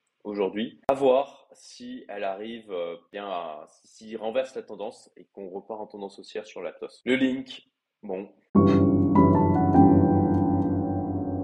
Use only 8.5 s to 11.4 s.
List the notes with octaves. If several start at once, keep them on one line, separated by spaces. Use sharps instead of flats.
G1 F#2 C#3 E3 G3 C#6
G1 F#2 C#3 E3 G3 B5
A5
F#5
G1 F#2 C#3 E3 G3 G5